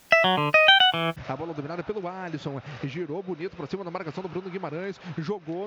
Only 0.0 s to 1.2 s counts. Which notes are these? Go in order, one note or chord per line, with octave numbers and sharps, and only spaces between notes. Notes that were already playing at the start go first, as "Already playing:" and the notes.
E5
F#3
D3
D#5
G5
F#5
E3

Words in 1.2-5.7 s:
A bola dominada pelo Alisson, girou bonito para cima da marcação do Bruno Guimarães, jogou